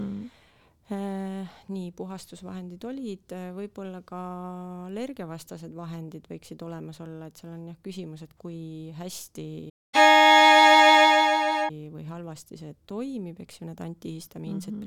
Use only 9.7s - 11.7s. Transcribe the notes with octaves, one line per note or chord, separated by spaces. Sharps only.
D#4 G#5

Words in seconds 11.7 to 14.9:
või halvasti see toimib, eks ju, need antihistamiinsed mm -hmm.